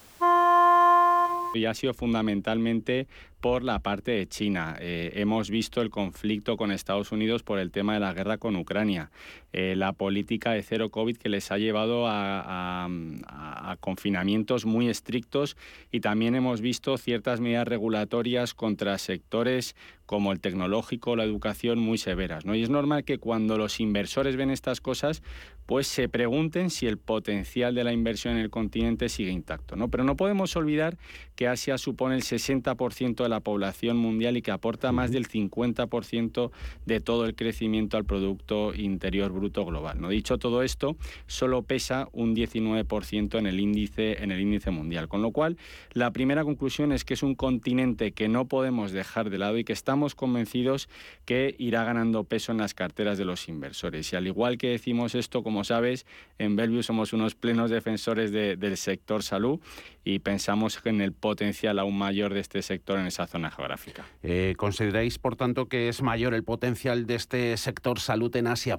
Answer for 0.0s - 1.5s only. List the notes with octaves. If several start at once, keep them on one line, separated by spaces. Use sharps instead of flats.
F4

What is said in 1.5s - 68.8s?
y ha sido fundamentalmente por la parte de China. Eh, hemos visto el conflicto con Estados Unidos por el tema de la guerra con Ucrania, eh, la política de cero COVID que les ha llevado a, muy estrictos y también hemos visto ciertas medidas regulatorias contra sectores como el tecnológico, la educación, muy severas. ¿no? Y es normal que cuando los inversores ven estas cosas, pues se pregunten si el potencial de la inversión en el continente sigue intacto. ¿no? Pero no podemos olvidar que Asia supone el 60% de la población mundial y que aporta más del 50% de todo el crecimiento al Producto Interior Bruto Global. ¿no? Dicho todo esto, solo pesa un 19% en el, índice, en el índice mundial. Con lo cual, la primera conclusión es que es un continente que no podemos dejar de lado y que estamos convencidos que irá ganando peso en las carteras de los inversores. Y al igual que decimos esto, como sabes, en Bellevue somos unos plenos defensores del sector salud y pensamos en el potencial aún mayor de este sector en esa zona geográfica. Eh, ¿Consideráis, por tanto, que es mayor el potencial de este sector salud en Asia?